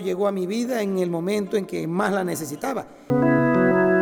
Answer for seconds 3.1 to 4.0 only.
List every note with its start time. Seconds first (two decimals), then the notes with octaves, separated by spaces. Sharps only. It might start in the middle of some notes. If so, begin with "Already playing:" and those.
Already playing: C#3 B3
3.22 E4
3.55 F#3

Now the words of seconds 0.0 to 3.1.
llegó a mi vida en el momento en que más la necesitaba.